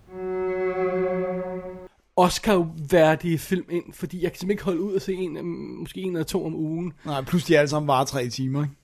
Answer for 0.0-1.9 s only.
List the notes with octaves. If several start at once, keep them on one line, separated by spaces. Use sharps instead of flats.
F#3